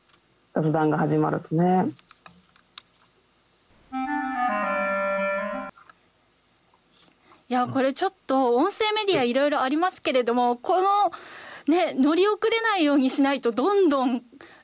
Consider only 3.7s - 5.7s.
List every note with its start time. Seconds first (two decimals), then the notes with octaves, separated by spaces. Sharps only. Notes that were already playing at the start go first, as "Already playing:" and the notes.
3.93 C4
4.07 D4
4.21 C4
4.35 B3
4.49 G#3
4.63 G3
5.18 G3
5.39 G#3
5.53 C4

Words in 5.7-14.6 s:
いや、これちょっと音声メディアいろいろありますけれども、この、ね、乗り遅れないようにしないと、どんどん